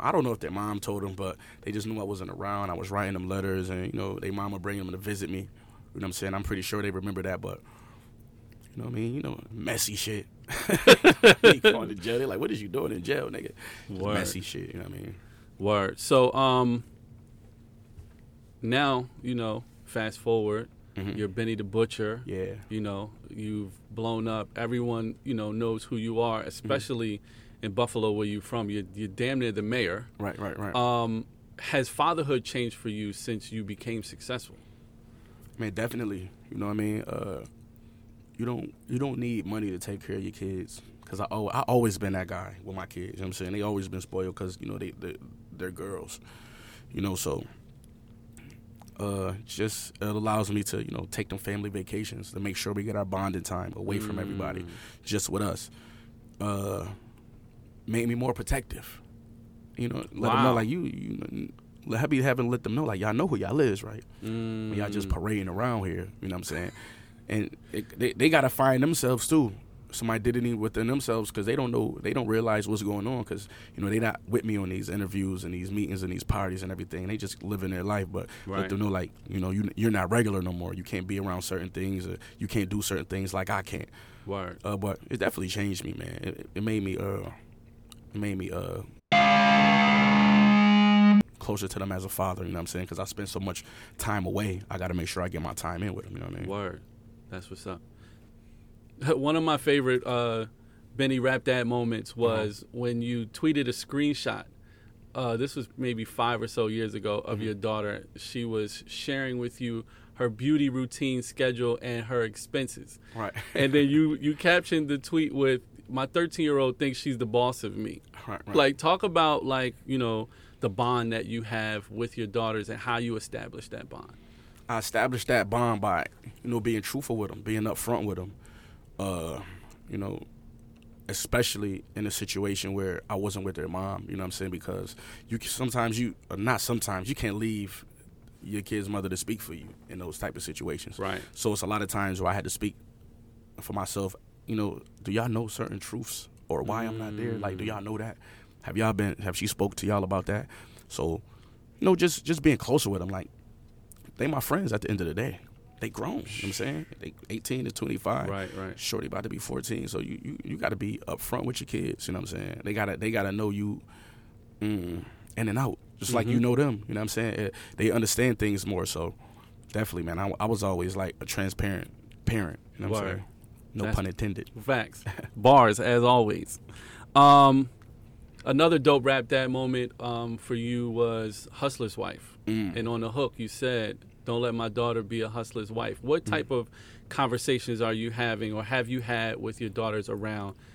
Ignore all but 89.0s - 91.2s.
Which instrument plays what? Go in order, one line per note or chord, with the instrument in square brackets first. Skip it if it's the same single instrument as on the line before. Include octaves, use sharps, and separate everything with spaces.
[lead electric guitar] G#3 F5